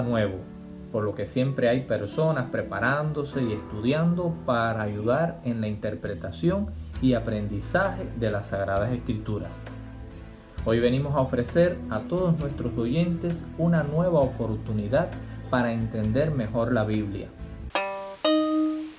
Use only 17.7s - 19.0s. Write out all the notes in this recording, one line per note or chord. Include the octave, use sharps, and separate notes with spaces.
G3
D#4 D#5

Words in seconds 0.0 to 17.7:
nuevo, por lo que siempre hay personas preparándose y estudiando para ayudar en la interpretación y aprendizaje de las Sagradas Escrituras. Hoy venimos a ofrecer a todos nuestros oyentes una nueva oportunidad para entender mejor la Biblia.